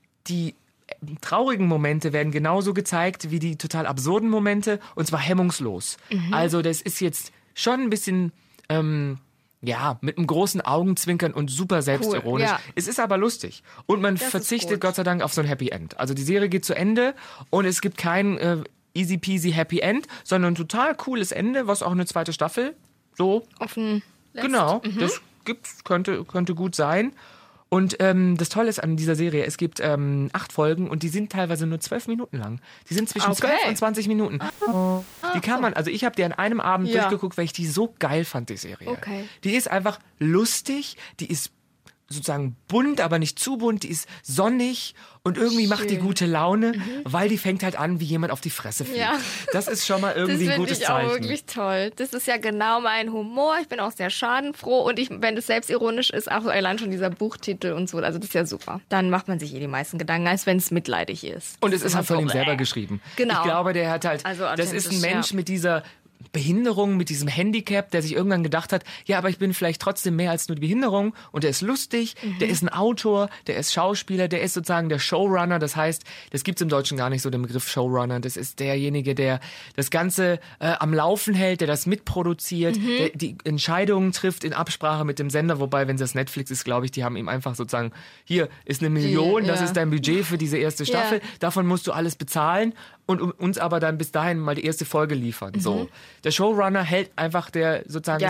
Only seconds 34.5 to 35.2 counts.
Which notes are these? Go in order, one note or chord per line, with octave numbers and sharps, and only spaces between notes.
G#4
A#3
F#3